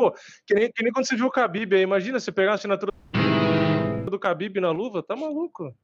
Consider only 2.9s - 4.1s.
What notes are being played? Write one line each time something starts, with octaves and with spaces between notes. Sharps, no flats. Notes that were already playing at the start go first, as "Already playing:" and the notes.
A2 C3 D#3 E3 G3 G#3 C4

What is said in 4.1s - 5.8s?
do Khabib na luva, tá maluco.